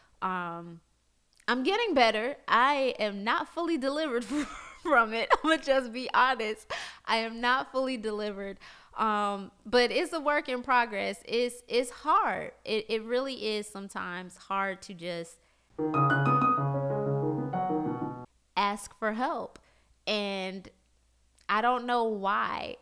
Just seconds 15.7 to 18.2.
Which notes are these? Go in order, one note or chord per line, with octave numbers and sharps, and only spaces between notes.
D#3
C#3 D#6
C#3 F#6
B3 D#6
B3 D#6
C#3
C#4
G#3
C#3
D#3
B3
F#3 F#5
D#3
B2
B2